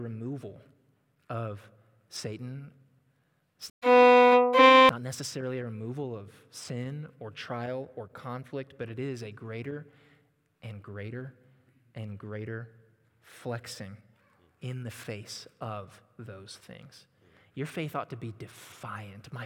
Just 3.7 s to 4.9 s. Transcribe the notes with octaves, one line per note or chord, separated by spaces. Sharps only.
B3
C4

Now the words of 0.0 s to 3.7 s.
removal of Satan. It's